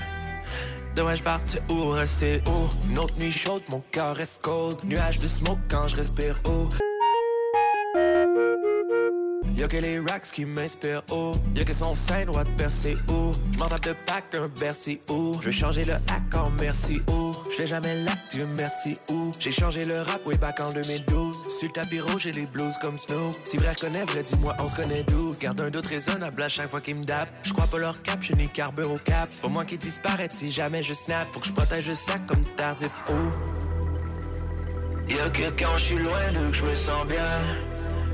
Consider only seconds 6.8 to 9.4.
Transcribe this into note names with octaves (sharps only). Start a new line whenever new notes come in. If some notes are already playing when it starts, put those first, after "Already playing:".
Already playing: G#4
A#5
A#4
A#4 G#5
G#4
F4 D#5
F4
A#4
G#4
A#4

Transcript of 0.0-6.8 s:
Devrais-je ou rester haut? Une autre nuit chaude, mon cœur reste cold. Nuage de smoke quand je respire haut.